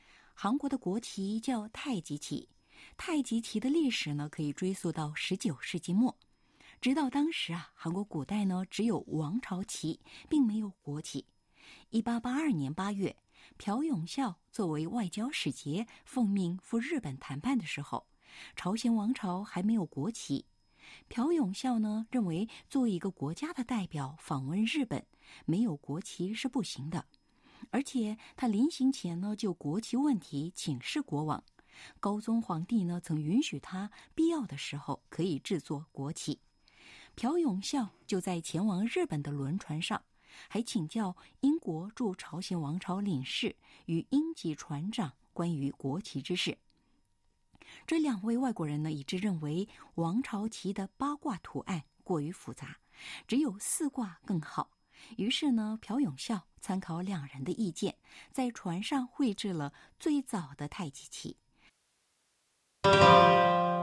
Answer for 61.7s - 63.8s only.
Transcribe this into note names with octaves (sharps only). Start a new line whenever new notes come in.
G3
G4
F3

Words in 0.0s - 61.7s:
韩国的国旗叫太极旗，太极旗的历史呢可以追溯到十九世纪末。直到当时啊，韩国古代呢只有王朝旗，并没有国旗。一八八二年八月，朴永孝作为外交使节奉命赴日本谈判的时候，朝鲜王朝还没有国旗。朴永孝呢认为，作为一个国家的代表访问日本，没有国旗是不行的。而且他临行前呢就国旗问题请示国王，高宗皇帝呢曾允许他必要的时候可以制作国旗。朴永孝就在前往日本的轮船上，还请教英国驻朝鲜王朝领事与英籍船长关于国旗之事。这两位外国人呢，一致认为王朝旗的八卦图案过于复杂，只有四卦更好。于是呢，朴永孝参考两人的意见，在船上绘制了最早的太极旗。